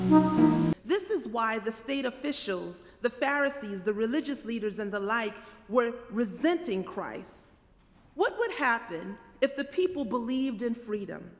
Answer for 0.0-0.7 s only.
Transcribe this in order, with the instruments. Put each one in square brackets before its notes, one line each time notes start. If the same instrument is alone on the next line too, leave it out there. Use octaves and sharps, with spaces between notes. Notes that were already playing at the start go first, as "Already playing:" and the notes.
Already playing: [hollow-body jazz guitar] B2 F#3 C#4
[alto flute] D#4
[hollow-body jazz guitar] G#2 E3 A#3 E4 A#4 [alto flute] D#4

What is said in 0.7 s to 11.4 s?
This is why the state officials, the Pharisees, the religious leaders, and the like were resenting Christ. What would happen if the people believed in freedom?